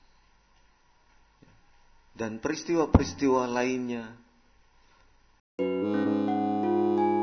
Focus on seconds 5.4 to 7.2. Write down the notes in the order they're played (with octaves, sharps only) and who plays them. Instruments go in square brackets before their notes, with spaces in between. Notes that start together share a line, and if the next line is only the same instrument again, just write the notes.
[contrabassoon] F#2 [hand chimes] B4
[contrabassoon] G#2
[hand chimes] C#4
[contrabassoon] G#2
[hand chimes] F#5
F4
G#5